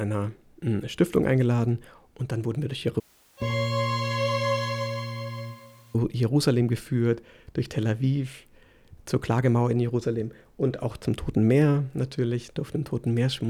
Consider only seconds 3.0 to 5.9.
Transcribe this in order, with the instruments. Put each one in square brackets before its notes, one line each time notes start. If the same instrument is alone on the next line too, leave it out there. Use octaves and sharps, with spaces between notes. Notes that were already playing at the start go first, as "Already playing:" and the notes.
[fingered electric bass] A#2 [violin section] C#5 C6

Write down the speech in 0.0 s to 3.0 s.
einer mh, Stiftung eingeladen und dann wurden wir durch